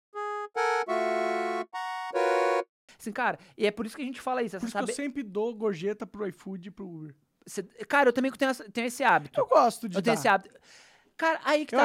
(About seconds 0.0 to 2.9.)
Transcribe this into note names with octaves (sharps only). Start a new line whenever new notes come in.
G#4
A4 A#4 F#5 G#5
A3 F4 F#4 E5 C#6
F#5 A#5 C#6
F4 F#4 A#4 B4 C#5